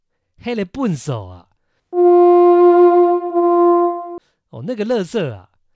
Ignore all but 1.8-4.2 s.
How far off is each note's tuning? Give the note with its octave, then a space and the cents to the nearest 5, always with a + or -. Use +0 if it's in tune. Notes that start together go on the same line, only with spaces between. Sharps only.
F4 +10
F4 -10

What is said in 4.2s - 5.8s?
哦，那个乐色啊，